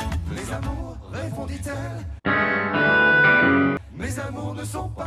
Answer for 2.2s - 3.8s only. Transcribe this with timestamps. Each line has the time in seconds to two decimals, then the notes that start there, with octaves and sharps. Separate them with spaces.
2.26 G2 G#3 A3 C#4
2.74 D2 D3 E3 B4
3.25 E2 E3 G3
3.42 F#2 C#3